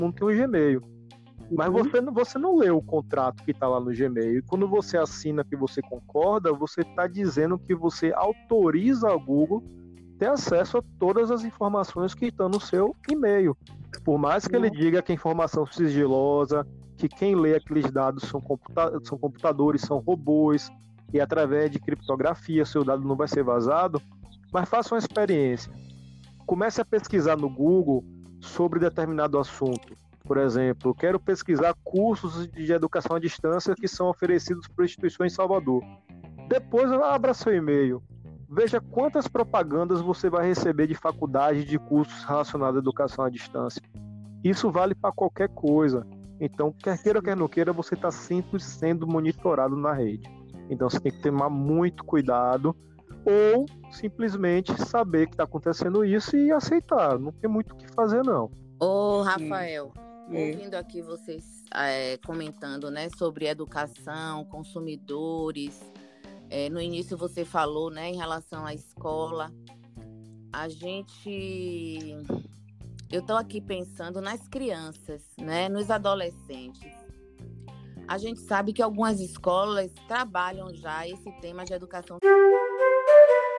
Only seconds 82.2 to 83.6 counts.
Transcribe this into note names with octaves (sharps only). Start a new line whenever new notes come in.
G4
B4
C5
D5
B4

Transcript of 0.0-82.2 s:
mundo tem um Gmail. Mas uhum. você, você não lê o contrato que está lá no Gmail. E quando você assina que você concorda, você está dizendo que você autoriza ao Google ter acesso a todas as informações que estão no seu e-mail. Por mais que ele diga que a informação sigilosa, que quem lê aqueles dados são, computa são computadores, são robôs, e através de criptografia seu dado não vai ser vazado, mas faça uma experiência. Comece a pesquisar no Google sobre determinado assunto. Por exemplo, quero pesquisar cursos de educação à distância que são oferecidos por instituições em Salvador. Depois abra seu e-mail. Veja quantas propagandas você vai receber de faculdade de cursos relacionados à educação à distância. Isso vale para qualquer coisa. Então, quer queira, quer não queira, você está sempre sendo monitorado na rede. Então, você tem que tomar muito cuidado ou simplesmente saber que está acontecendo isso e aceitar. Não tem muito o que fazer, não. Ô, Rafael, ouvindo aqui vocês é, comentando né, sobre educação, consumidores, é, no início você falou né, em relação à escola. A gente eu estou aqui pensando nas crianças, né, nos adolescentes. A gente sabe que algumas escolas trabalham já esse tema de educação